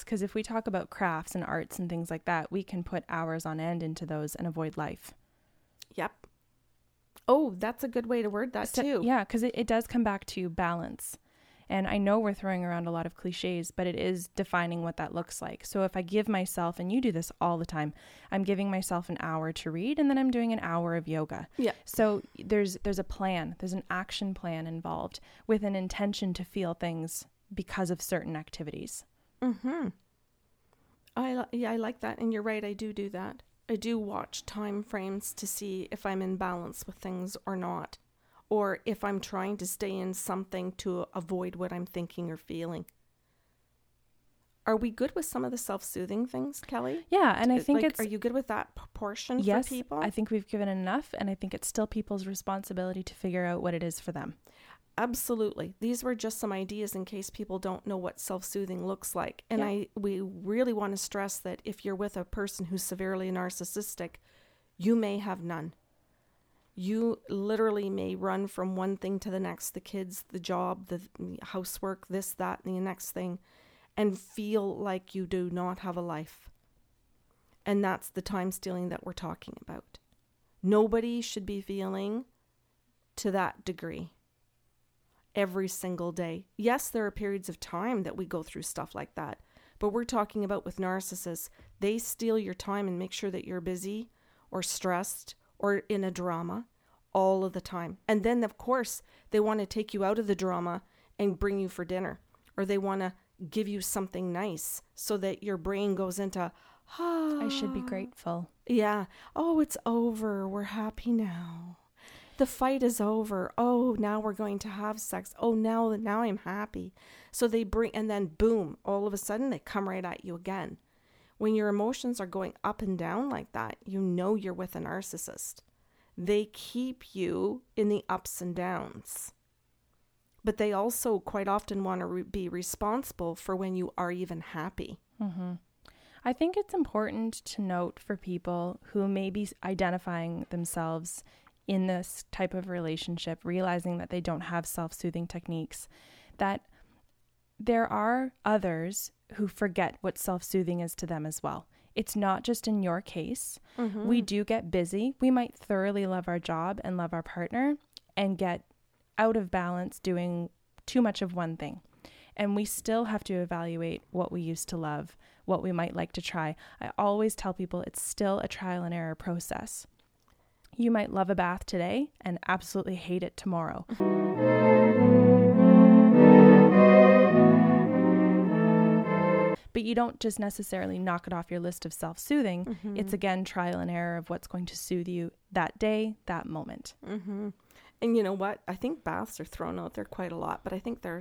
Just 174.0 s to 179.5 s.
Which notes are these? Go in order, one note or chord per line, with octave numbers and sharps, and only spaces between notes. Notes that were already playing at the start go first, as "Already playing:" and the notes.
Already playing: E3 G3 D#4 F#4
B2 A3 D#4 A4 C5
A2 F#3 B3
F#3 A3 C4
D#3 G3 B3 D#4 A4
G3 B3 F#4 C5 D#5
A2 E3 B3 F#4
F#3 C4 D#4 G4
E3 A3 D#4 A4
E3 G3 D#4 A4 C5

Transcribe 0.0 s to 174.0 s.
Because if we talk about crafts and arts and things like that, we can put hours on end into those and avoid life. Yep. Oh, that's a good way to word that too. Yeah, because it, it does come back to balance. And I know we're throwing around a lot of cliches, but it is defining what that looks like. So if I give myself, and you do this all the time, I'm giving myself an hour to read and then I'm doing an hour of yoga. Yeah. So there's there's a plan, there's an action plan involved with an intention to feel things because of certain activities. Mm-hmm. I yeah, I like that and you're right, I do do that. I do watch time frames to see if I'm in balance with things or not or if I'm trying to stay in something to avoid what I'm thinking or feeling. Are we good with some of the self-soothing things, Kelly? Yeah, and I uh, think like, it's. Are you good with that proportion yes, for people? I think we've given enough, and I think it's still people's responsibility to figure out what it is for them. Absolutely. These were just some ideas in case people don't know what self-soothing looks like. And yeah. I we really want to stress that if you're with a person who's severely narcissistic, you may have none you literally may run from one thing to the next the kids, the job, the housework, this, that, and the next thing, and feel like you do not have a life. And that's the time stealing that we're talking about. Nobody should be feeling to that degree every single day. Yes, there are periods of time that we go through stuff like that, but we're talking about with narcissists, they steal your time and make sure that you're busy or stressed or in a drama all of the time. And then, of course, they want to take you out of the drama and bring you for dinner, or they want to give you something nice so that your brain goes into, ah, I should be grateful. Yeah. Oh, it's over. We're happy now. The fight is over. Oh, now we're going to have sex. Oh, now now I'm happy. So they bring and then boom, all of a sudden they come right at you again. When your emotions are going up and down like that, you know you're with a narcissist. They keep you in the ups and downs. But they also quite often want to re- be responsible for when you are even happy. Mm-hmm. I think it's important to note for people who may be identifying themselves in this type of relationship, realizing that they don't have self soothing techniques, that there are others who forget what self soothing is to them as well. It's not just in your case. Mm-hmm. We do get busy. We might thoroughly love our job and love our partner and get out of balance doing too much of one thing. And we still have to evaluate what we used to love, what we might like to try. I always tell people it's still a trial and error process. You might love a bath today and absolutely hate it tomorrow,